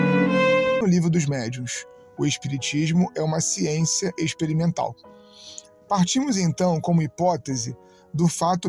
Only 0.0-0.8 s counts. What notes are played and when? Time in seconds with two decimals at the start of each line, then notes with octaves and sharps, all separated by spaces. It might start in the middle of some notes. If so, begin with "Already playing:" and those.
Already playing: D3 F#3 A#3 C#4 B4
0.29 C5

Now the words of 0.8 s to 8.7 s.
O Livro dos Médiuns. O Espiritismo é uma ciência experimental. Partimos então, como hipótese, do fato